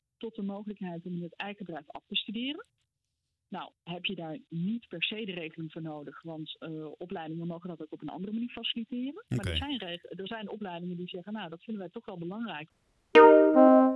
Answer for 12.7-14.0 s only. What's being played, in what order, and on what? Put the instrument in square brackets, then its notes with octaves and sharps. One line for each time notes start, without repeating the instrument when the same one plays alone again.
[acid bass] D#4 [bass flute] G4 [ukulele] A#4
[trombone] C4 [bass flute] D#5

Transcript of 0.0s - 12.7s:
tot de mogelijkheid om in het eigen bedrijf af te studeren. Nou, heb je daar niet per se de regeling voor nodig, want uh, opleidingen mogen dat ook op een andere manier faciliteren. Okay. Maar er zijn, er zijn opleidingen die zeggen, nou, dat vinden wij toch wel belangrijk,